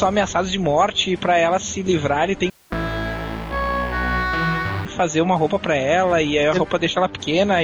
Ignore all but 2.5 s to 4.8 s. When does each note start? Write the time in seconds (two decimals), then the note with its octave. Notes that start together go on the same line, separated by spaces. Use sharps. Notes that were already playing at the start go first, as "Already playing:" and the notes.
2.72 A1 E4
3.51 B1 C#5
3.91 F#4
4.33 E3
4.65 G2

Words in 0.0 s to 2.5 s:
são ameaçados de morte e pra ela se livrar, ele tem